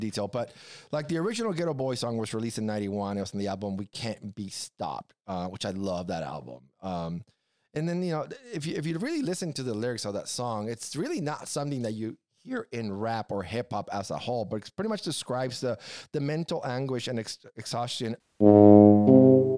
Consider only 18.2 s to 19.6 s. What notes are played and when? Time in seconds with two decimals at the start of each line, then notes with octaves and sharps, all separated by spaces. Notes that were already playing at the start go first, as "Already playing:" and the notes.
18.42 G#2
19.07 C3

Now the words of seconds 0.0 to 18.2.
detail, but like the original Geto Boy song was released in '91. It was on the album "We Can't Be Stopped," uh, which I love that album. Um, and then you know, if you if you really listen to the lyrics of that song, it's really not something that you hear in rap or hip hop as a whole, but it pretty much describes the the mental anguish and ex- exhaustion